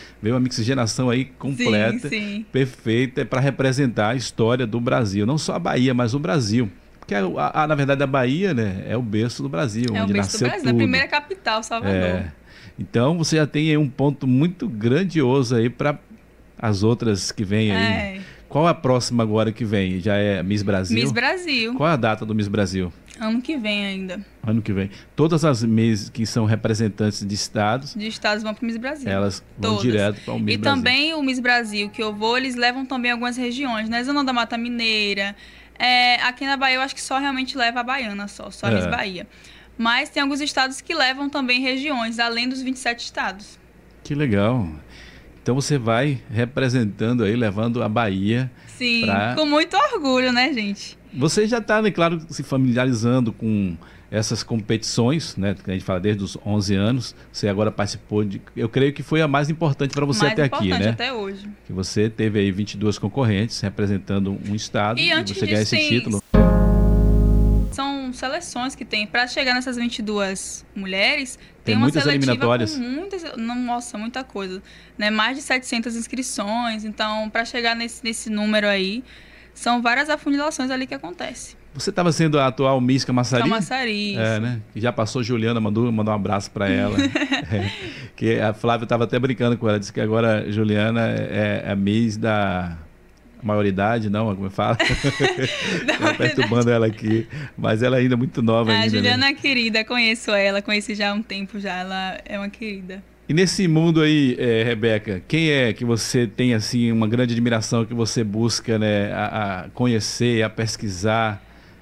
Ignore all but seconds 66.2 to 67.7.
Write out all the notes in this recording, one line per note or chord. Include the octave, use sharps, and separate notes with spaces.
G#1 F3 G#3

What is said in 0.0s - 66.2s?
veio uma mixigenação aí completa, sim, sim. perfeita para representar a história do Brasil, não só a Bahia, mas o Brasil. Porque, a, a, na verdade, a Bahia né, é o berço do Brasil, é onde o berço nasceu do Brasil, tudo. a primeira capital, Salvador. É. Então você já tem aí um ponto muito grandioso aí para as outras que vêm aí. É. Qual a próxima agora que vem? Já é Miss Brasil? Miss Brasil. Qual é a data do Miss Brasil? Ano que vem ainda. Ano que vem. Todas as Miss que são representantes de estados. De estados vão para o Miss Brasil. Elas vão Todas. direto para o Miss e Brasil. E também o Miss Brasil que eu vou, eles levam também algumas regiões, né? Zona da Mata Mineira. É, aqui na Bahia eu acho que só realmente leva a Baiana só, só a é. Miss Bahia. Mas tem alguns estados que levam também regiões, além dos 27 estados. Que legal. Então você vai representando aí, levando a Bahia. Sim, pra... com muito orgulho, né, gente? Você já está, né, claro, se familiarizando com essas competições, né, que a gente fala desde os 11 anos. Você agora participou de, eu creio que foi a mais importante para você mais até aqui, né? até hoje. Que você teve aí 22 concorrentes representando um estado e, e você ganhar esse tem, título.